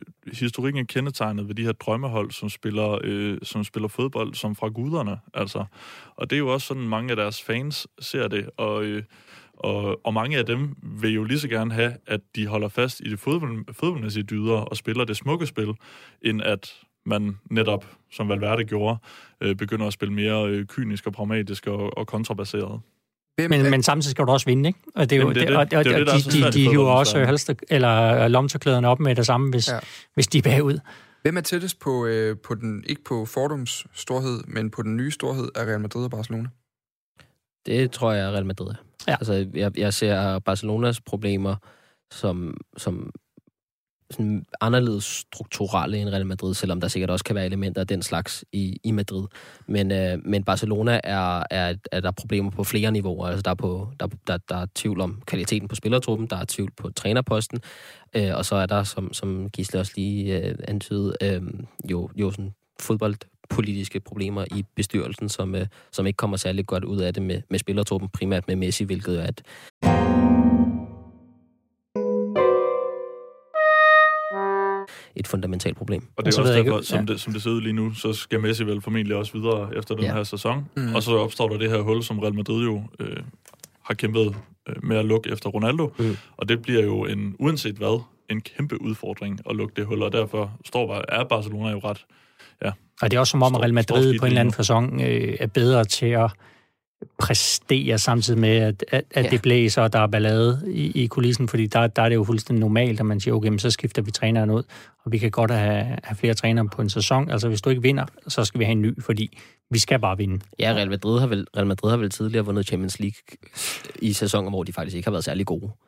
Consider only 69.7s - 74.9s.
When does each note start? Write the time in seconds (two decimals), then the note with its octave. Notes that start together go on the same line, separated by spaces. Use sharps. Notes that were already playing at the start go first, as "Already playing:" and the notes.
69.82 E2 G#2 F#3 A#3 D#4 G5
71.95 G#3 B4
72.36 F#4 B4 C5 D5
73.56 D#5
74.34 G3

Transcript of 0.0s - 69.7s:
historikken er kendetegnet ved de her drømmehold, som spiller, øh, som spiller fodbold som fra guderne. Altså. Og det er jo også sådan, mange af deres fans ser det, og... Øh, og, og mange af dem vil jo lige så gerne have, at de holder fast i det fodbold, fodboldmæssige dyder og spiller det smukke spil, end at man netop, som Valverde gjorde, øh, begynder at spille mere øh, kynisk og pragmatisk og, og kontrabaseret. Men, men samtidig skal du også vinde, ikke? Og det er jo, det, det, det, og, og, det, det, de, de, de hiver også halster, eller lomterklæderne op med det samme, hvis, ja. hvis de er bagud. Hvem er tættest på, øh, på den, ikke på Fordums storhed, men på den nye storhed af Real Madrid og Barcelona? Det tror jeg er Real Madrid. Ja. Altså, jeg, jeg ser Barcelonas problemer som, som sådan anderledes strukturelle end Real Madrid, selvom der sikkert også kan være elementer af den slags i, i Madrid. Men, øh, men Barcelona er, er, er der problemer på flere niveauer. Altså der er, på, der, der, der er tvivl om kvaliteten på spillertruppen, der er tvivl på trænerposten, øh, og så er der, som, som Gisle også lige øh, antydede, øh, jo, jo sådan fodbold politiske problemer i bestyrelsen, som, øh, som ikke kommer særlig godt ud af det med, med spillertruppen, primært med Messi, hvilket er et,